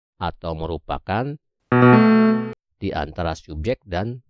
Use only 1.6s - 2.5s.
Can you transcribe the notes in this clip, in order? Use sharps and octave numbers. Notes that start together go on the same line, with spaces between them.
B2
B2
A3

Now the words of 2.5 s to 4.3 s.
di antara subjek dan